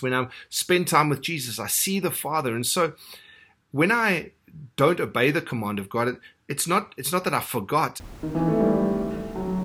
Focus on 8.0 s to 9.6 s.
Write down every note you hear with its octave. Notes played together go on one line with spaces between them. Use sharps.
D#3
E3
A3
G3
F#3